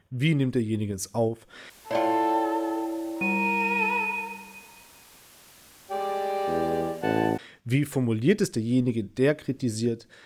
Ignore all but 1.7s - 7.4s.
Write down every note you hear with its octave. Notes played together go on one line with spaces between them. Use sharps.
E4 F4 A4 C#5 D5 G5
G3 A#4 D#7
G#3 G4 D5
E2
A1 F#5 A5